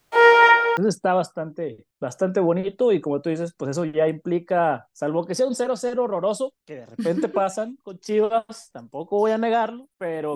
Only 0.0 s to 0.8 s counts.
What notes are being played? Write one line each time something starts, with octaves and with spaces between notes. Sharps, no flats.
A#4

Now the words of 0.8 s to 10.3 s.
Entonces está bastante, bastante bonito y como tú dices, pues eso ya implica, salvo que sea un 0-0 horroroso, que de repente pasan con Chivas, tampoco voy a negarlo, pero